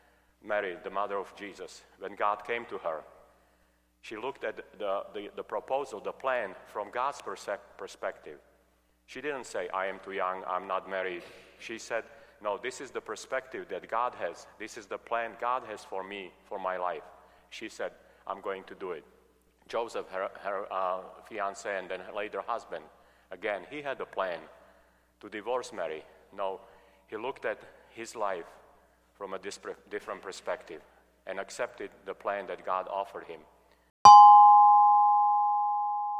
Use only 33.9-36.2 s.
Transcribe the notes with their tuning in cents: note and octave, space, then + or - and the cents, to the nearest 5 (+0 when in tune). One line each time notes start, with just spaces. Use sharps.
G#5 -5 C6 -15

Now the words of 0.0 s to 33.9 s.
Mary, the mother of Jesus, when God came to her, she looked at the, the, the proposal, the plan, from God's perspective. She didn't say, I am too young, I'm not married. She said, No, this is the perspective that God has. This is the plan God has for me, for my life. She said, I'm going to do it. Joseph, her, her uh, fiance, and then later husband, again, he had a plan to divorce Mary. No, he looked at his life from a different perspective and accepted the plan that God offered him.